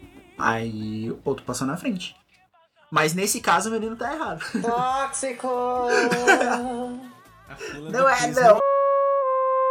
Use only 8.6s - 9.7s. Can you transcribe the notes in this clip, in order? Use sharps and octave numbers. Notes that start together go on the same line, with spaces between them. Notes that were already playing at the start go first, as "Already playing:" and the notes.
Already playing: C#5
C5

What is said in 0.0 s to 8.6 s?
Aí o outro passou na frente. Mas nesse caso o menino tá errado. Tóxico! A fila Não é, Chris não.